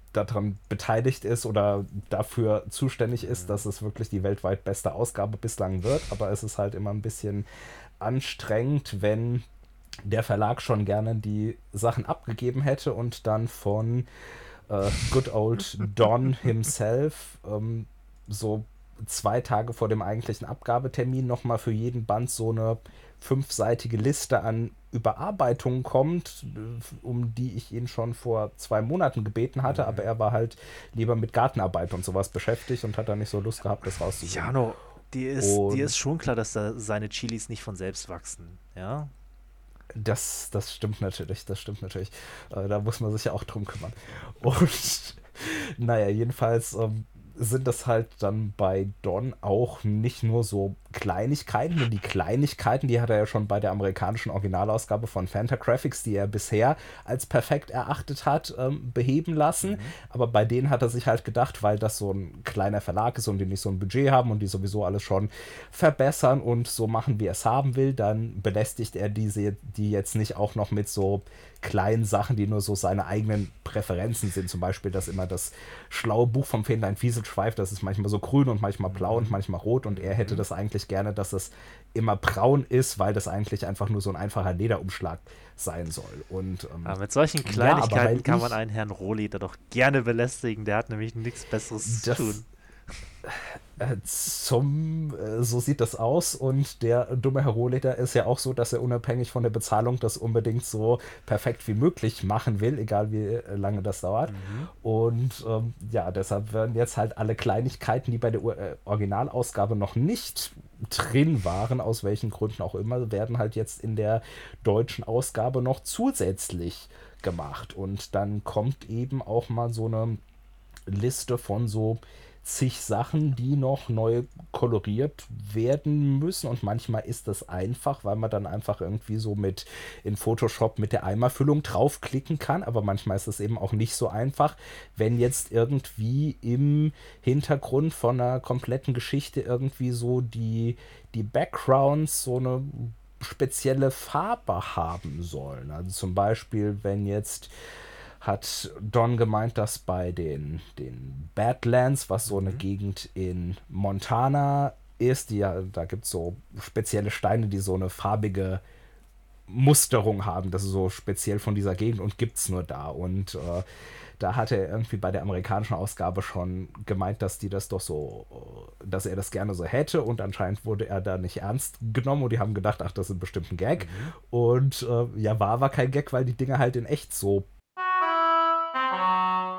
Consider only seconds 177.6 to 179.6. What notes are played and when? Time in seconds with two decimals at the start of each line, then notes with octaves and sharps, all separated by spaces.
177.78 F#4
178.01 E4
178.74 C4
178.92 F#3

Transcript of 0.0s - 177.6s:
daran beteiligt ist oder dafür zuständig ist, dass es wirklich die weltweit beste Ausgabe bislang wird. Aber es ist halt immer ein bisschen anstrengend, wenn der Verlag schon gerne die Sachen abgegeben hätte und dann von äh, Good Old Don himself ähm, so zwei Tage vor dem eigentlichen Abgabetermin nochmal für jeden Band so eine fünfseitige Liste an Überarbeitungen kommt, um die ich ihn schon vor zwei Monaten gebeten hatte, mhm. aber er war halt lieber mit Gartenarbeit und sowas beschäftigt und hat da nicht so Lust gehabt, das rauszugeben. Jano, dir ist, dir ist schon klar, dass da seine Chilis nicht von selbst wachsen, ja? Das, das stimmt natürlich, das stimmt natürlich. Äh, da muss man sich ja auch drum kümmern. Und naja, jedenfalls ähm, sind das halt dann bei Don auch nicht nur so Kleinigkeiten, denn die Kleinigkeiten, die hat er ja schon bei der amerikanischen Originalausgabe von Fantagraphics, die er bisher als perfekt erachtet hat, ähm, beheben lassen. Mhm. Aber bei denen hat er sich halt gedacht, weil das so ein kleiner Verlag ist und die nicht so ein Budget haben und die sowieso alles schon verbessern und so machen, wie er es haben will, dann belästigt er diese, die jetzt nicht auch noch mit so kleinen Sachen, die nur so seine eigenen Präferenzen sind. Zum Beispiel, dass immer das schlaue Buch vom Fähnlein Fieselschweif, das ist manchmal so grün und manchmal blau und mhm. manchmal rot und er hätte mhm. das eigentlich gerne, dass es immer braun ist, weil das eigentlich einfach nur so ein einfacher Lederumschlag sein soll. Und ähm, mit solchen Kleinigkeiten ja, kann man einen Herrn Rohli da doch gerne belästigen. Der hat nämlich nichts Besseres zu tun. Äh, zum, äh, so sieht das aus und der dumme Herr Rohleder ist ja auch so, dass er unabhängig von der Bezahlung das unbedingt so perfekt wie möglich machen will, egal wie äh, lange das dauert. Mhm. Und ähm, ja, deshalb werden jetzt halt alle Kleinigkeiten, die bei der Originalausgabe noch nicht drin waren, aus welchen Gründen auch immer, werden halt jetzt in der deutschen Ausgabe noch zusätzlich gemacht. Und dann kommt eben auch mal so eine Liste von so zig Sachen, die noch neu koloriert werden müssen. Und manchmal ist das einfach, weil man dann einfach irgendwie so mit in Photoshop mit der Eimerfüllung draufklicken kann. Aber manchmal ist es eben auch nicht so einfach, wenn jetzt irgendwie im Hintergrund von einer kompletten Geschichte irgendwie so die, die Backgrounds so eine spezielle Farbe haben sollen. Also zum Beispiel, wenn jetzt hat Don gemeint, dass bei den, den Badlands, was so eine mhm. Gegend in Montana ist, die ja, da gibt es so spezielle Steine, die so eine farbige Musterung haben. Das ist so speziell von dieser Gegend und gibt es nur da. Und äh, da hat er irgendwie bei der amerikanischen Ausgabe schon gemeint, dass die das doch so, äh, dass er das gerne so hätte und anscheinend wurde er da nicht ernst genommen und die haben gedacht, ach, das ist bestimmt ein Gag. Mhm. Und äh, ja, war aber kein Gag, weil die Dinge halt in echt so